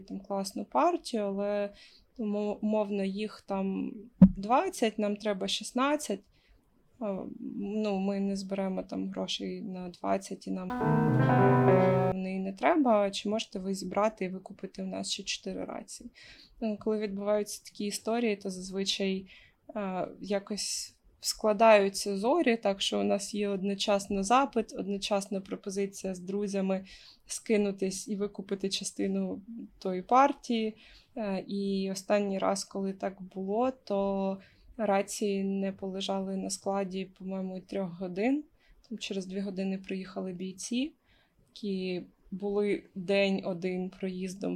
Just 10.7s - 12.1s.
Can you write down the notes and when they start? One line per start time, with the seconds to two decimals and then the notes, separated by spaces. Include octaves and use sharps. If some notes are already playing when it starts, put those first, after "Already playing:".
Already playing: B3
10.81 D#3 A3
11.09 C3
11.19 C4
11.29 B3
11.39 G3
11.68 F#3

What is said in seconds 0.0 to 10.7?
там класну партію, але умовно їх там 20, нам треба 16 ну, ми не зберемо там грошей на 20 і нам